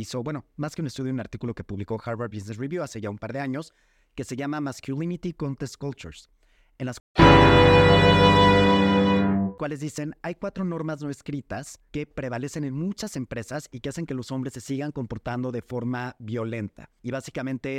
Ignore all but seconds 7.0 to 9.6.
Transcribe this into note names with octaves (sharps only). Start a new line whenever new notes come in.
G1 E2 G2 C#3 E3 B4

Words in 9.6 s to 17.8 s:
cuales dicen hay cuatro normas no escritas que prevalecen en muchas empresas y que hacen que los hombres se sigan comportando de forma violenta. Y básicamente